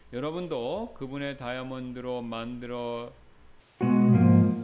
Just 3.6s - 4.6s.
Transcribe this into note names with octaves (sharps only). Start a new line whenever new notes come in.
B2 G#3 B3 F#4
G#2 F3 A#3